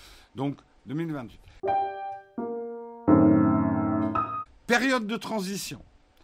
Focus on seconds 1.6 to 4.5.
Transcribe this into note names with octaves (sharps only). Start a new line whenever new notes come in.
G4 D5 G5
A#3
F#2 A2 D#3 A3 C4 C#4
D#6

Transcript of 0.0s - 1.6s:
Donc, 2028.